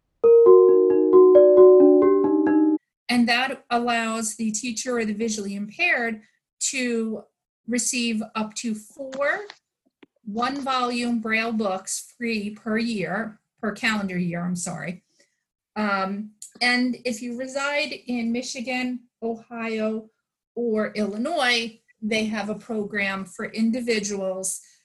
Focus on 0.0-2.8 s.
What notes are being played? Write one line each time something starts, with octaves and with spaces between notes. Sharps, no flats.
A#4
F#4
D#4
D#4
F#4
D5
F#4
D4
G4
D#4
D#4